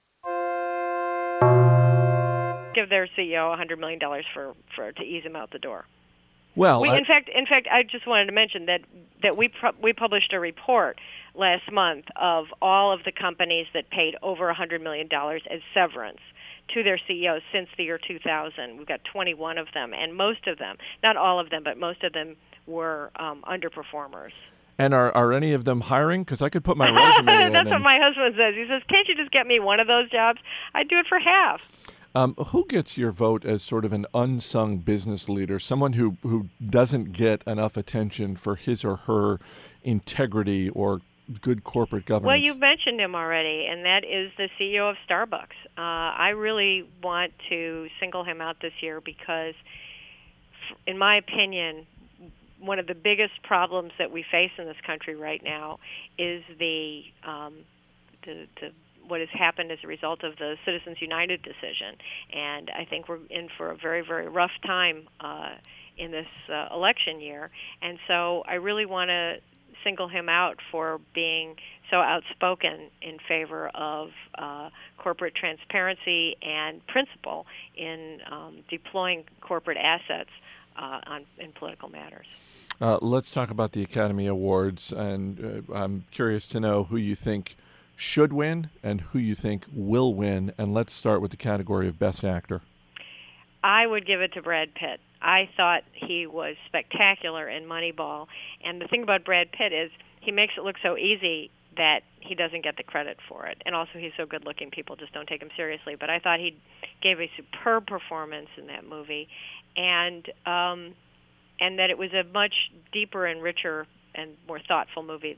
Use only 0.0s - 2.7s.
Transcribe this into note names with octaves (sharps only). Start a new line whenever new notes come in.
F4 C5
B2